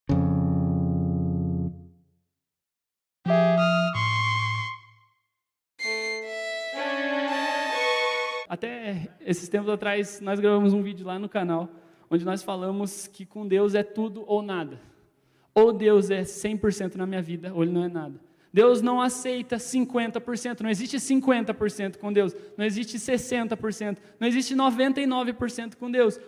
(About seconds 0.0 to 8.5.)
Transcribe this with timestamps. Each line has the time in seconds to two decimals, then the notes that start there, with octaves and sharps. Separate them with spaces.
0.09 F2 C#3
3.26 F3 G4 G#4 E5
3.59 D#6 F6
3.95 A2 C6 C#6
5.80 A3 C7
6.25 E5
6.75 C#4 D4
7.29 D#5 A5
7.70 B4 C#6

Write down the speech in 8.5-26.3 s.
Até esses tempos atrás nós gravamos um vídeo lá no canal onde nós falamos que com Deus é tudo ou nada. Ou Deus é 100% na minha vida, ou Ele não é nada. Deus não aceita 50%, não existe 50% com Deus, não existe 60%, não existe 99% com Deus.